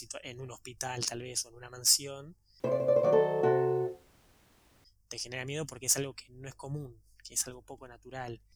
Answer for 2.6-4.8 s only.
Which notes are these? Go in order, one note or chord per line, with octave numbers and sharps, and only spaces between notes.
C3 C5
D5
C5
D5
C5
D#3 F#3 D5
A4 C5
C3 F#4 A4